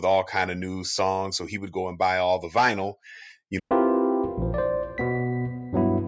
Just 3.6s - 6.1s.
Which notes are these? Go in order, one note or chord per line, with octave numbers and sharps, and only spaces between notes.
C4 E4 F4 G4 A#4 B4
A#1 F3
C5 D5
B2 B3 B6
G2 F#3 B3 E4